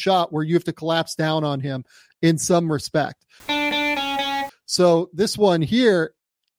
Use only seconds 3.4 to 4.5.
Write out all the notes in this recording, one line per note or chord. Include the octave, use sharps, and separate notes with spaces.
D4
D4
C#4
C#4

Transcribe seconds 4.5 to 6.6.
So this one here,